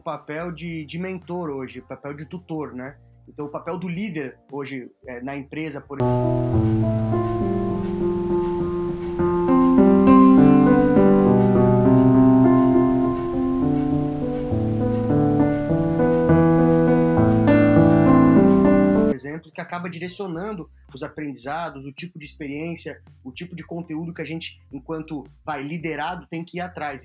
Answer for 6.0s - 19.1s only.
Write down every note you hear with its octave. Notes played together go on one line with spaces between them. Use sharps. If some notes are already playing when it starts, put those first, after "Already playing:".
Already playing: B2
E4
A2
E4
F4
G3
F3
F3
F3
F3
F3
F3
C4
G3
C4
D3
B3
G3
B2
B2
C3
C3
F4
F4
F4
C4
D3
D3
B3
A2
B3
D3
D4
E3
B3
E3
B3
B3
A2
D4
E3
C4
G3
D4
A3